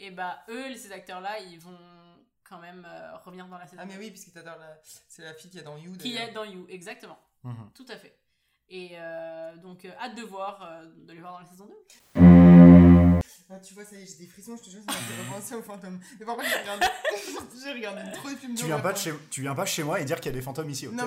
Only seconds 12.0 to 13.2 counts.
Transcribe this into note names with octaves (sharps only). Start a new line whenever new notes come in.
F2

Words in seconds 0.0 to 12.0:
Et bah, eux, ces acteurs-là, ils vont quand même euh, revenir dans la saison. Ah, mais oui, parce que t'adores la. C'est la fille qui est dans You. Qui est dans You, exactement. Mhm. Tout à fait. Et euh, donc, euh, hâte de voir, euh, de les voir dans la saison 2.